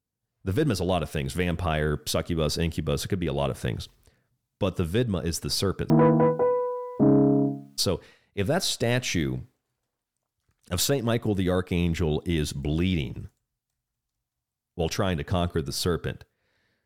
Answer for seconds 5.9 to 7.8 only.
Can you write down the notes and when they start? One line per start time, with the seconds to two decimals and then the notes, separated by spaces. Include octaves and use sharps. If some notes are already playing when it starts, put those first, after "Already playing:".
Already playing: D#3 A#3 E4
5.99 B4
6.20 B4
6.39 B4
6.99 C#3 G#3 D#4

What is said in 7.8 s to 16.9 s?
So if that statue of St. Michael the Archangel is bleeding while trying to conquer the serpent,